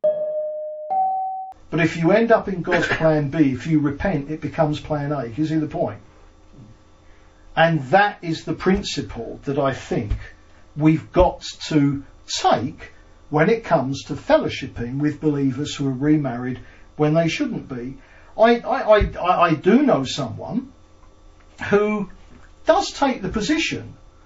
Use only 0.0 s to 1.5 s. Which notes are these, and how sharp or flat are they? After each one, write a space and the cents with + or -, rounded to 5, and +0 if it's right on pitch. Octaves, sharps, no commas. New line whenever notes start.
D#5 -30
F#5 +45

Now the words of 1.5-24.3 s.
But if you end up in God's plan B, if you repent, it becomes plan A. You see the point? And that is the principle that I think we've got to take when it comes to fellowshipping with believers who are remarried when they shouldn't be. I, I, I, I do know someone who does take the position